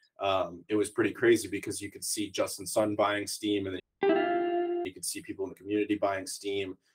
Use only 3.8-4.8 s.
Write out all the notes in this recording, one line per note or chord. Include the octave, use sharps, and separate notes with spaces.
G4
E4
F4